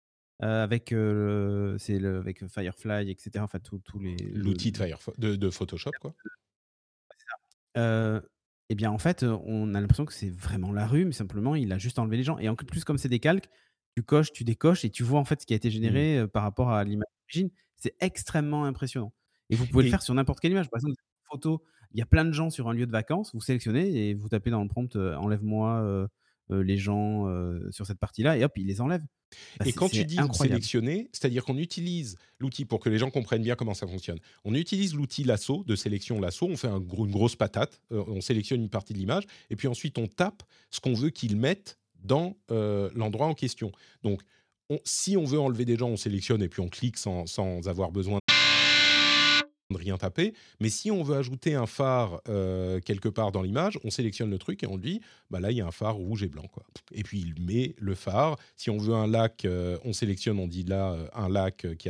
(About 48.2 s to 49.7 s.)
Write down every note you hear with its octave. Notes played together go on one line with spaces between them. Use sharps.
D4 C5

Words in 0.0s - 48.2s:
euh, avec, euh, c'est avec Firefly, etc. Enfin, tous les. L'outil de, de, Photoshop, quoi. Euh, eh bien en fait, on a l'impression que c'est vraiment la rue, mais simplement il a juste enlevé les gens. Et en plus, comme c'est des calques, tu coches, tu décoches et tu vois en fait ce qui a été mmh. généré par rapport à l'image d'origine. C'est extrêmement impressionnant. Et vous pouvez le faire sur n'importe quelle image. Par exemple, une photo, il y a plein de gens sur un lieu de vacances, vous sélectionnez et vous tapez dans le prompt enlève-moi les gens sur cette partie-là et hop, il les enlève. Bah, et quand tu dis sélectionner, c'est-à-dire qu'on utilise l'outil pour que les gens comprennent bien comment ça fonctionne. On utilise l'outil lasso de sélection lasso, on fait un une grosse patate, euh, on sélectionne une partie de l'image, et puis ensuite on tape ce qu'on veut qu'ils mettent dans euh, l'endroit en question. Donc si on veut enlever des gens, on sélectionne et puis on clique sans, avoir besoin